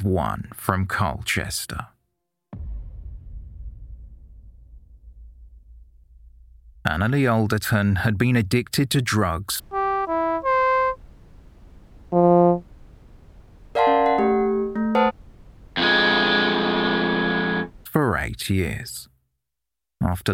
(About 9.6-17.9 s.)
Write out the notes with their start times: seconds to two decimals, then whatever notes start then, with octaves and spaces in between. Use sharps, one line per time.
9.73 G4
10.07 E4
10.44 C5
12.12 F3
13.75 A#4 D5 F5 F#5 A5 C6
13.87 C#4
14.06 F#5
14.18 A3 G4
14.76 A3
14.95 B4 C5 F#5 A5 D#6
15.77 F2 G#3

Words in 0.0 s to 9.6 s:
one from Colchester. Annalie Alderton had been addicted to drugs